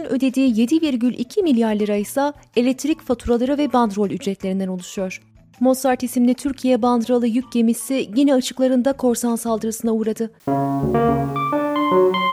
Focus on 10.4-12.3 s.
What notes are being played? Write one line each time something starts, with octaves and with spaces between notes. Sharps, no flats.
C#3
D2
A#3
C#3
D6
D4
C6
F#3
C6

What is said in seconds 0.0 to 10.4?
ödediği 7,2 milyar lira ise elektrik faturaları ve bandrol ücretlerinden oluşuyor. Mozart isimli Türkiye bandralı yük gemisi yine açıklarında korsan saldırısına uğradı.